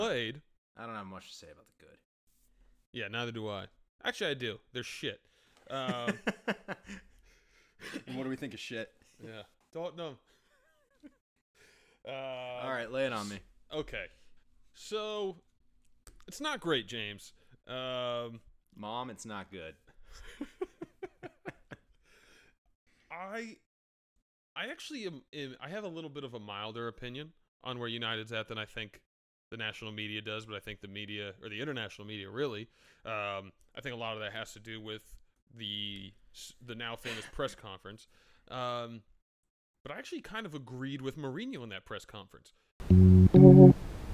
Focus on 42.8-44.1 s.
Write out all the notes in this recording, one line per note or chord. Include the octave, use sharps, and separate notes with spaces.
F#2
C#3 F#3